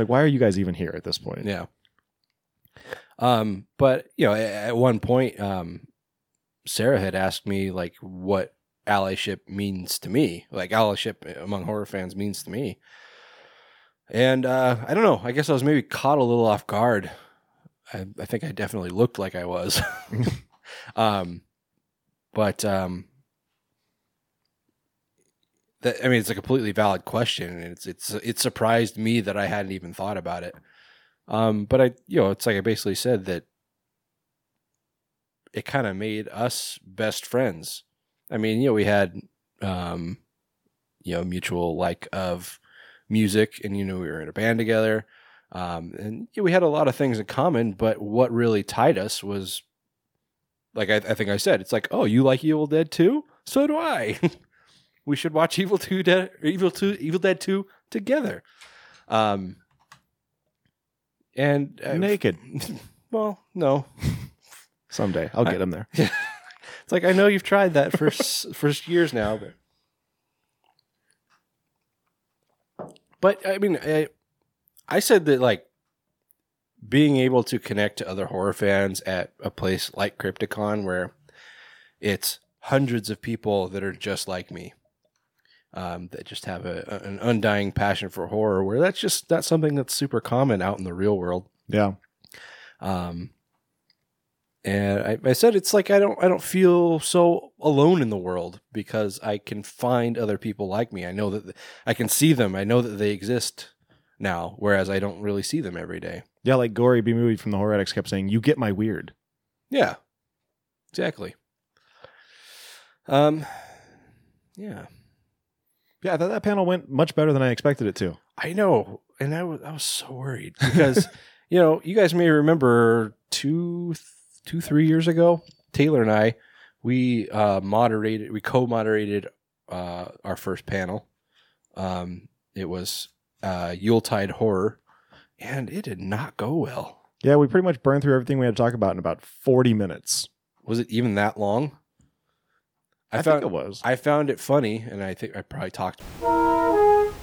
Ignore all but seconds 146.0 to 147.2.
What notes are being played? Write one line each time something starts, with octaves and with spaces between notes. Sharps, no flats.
E4 A#4
G#4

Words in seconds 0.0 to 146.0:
like, why are you guys even here at this point? yeah. Um, but you know, at one point, um, Sarah had asked me like what allyship means to me, like allyship among horror fans means to me, and uh, I don't know. I guess I was maybe caught a little off guard. I, I think I definitely looked like I was. um, but um, that I mean, it's a completely valid question, and it's it's it surprised me that I hadn't even thought about it. Um, but I, you know, it's like I basically said that it kind of made us best friends. I mean, you know, we had, um, you know, mutual like of music, and you know, we were in a band together, um, and you know, we had a lot of things in common. But what really tied us was, like I, I think I said, it's like, oh, you like Evil Dead too? So do I. we should watch Evil Two Dead, Evil Two, Evil Dead Two together. Um, and uh, Naked. well, no, Someday I'll get him there. It's like I know you've tried that for for years now, but but I mean, I, I said that like being able to connect to other horror fans at a place like Crypticon, where it's hundreds of people that are just like me, um, that just have a, an undying passion for horror, where that's just not something that's super common out in the real world. Yeah. Um, and I, I said it's like I don't I don't feel so alone in the world because I can find other people like me. I know that I can see them. I know that they exist now, whereas I don't really see them every day. Yeah. Like Gory B movie from the Horror Addicts kept saying, "You get my weird." Yeah, exactly. Um, yeah, Yeah. I thought that panel went much better than I expected it to. I know, and I was I was so worried because you know you guys may remember two two three years ago, Taylor and I we uh, moderated we co-moderated uh, our first panel. Um, it was uh, Yuletide horror, and it did not go well. Yeah, we pretty much burned through everything we had to talk about in about forty minutes. Was it even that long? I, found think it was. I found it funny, and I think I probably talked